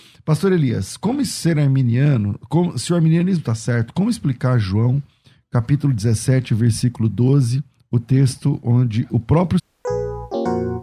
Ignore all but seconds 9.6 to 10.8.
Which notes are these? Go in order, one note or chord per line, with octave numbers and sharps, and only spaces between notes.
A#1 G#4 B4
A#3 C#4 F4 G4
F2 A#2 F#4 A#4 C5 F#5